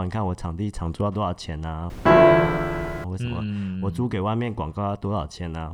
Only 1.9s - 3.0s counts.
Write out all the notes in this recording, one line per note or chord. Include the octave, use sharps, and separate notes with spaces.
E2 D3 F3 E4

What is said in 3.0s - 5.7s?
为什么？嗯、我租给外面广告要多少钱啊？